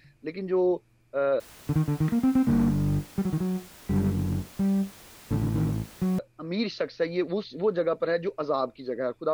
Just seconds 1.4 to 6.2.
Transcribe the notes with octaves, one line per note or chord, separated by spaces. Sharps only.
D3
D#3
D3
D#3
A#3
C4
C4
G1 G2 D3 A#3
G3
F#3
D#3
F#3
F#1 F#2 D3 G3
G3
A1 A2 D3
D3
D#3
F#3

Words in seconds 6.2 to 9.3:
अमीर शख्स है ये उस वो जगह पर है जो अजाब की जगह है। खुदा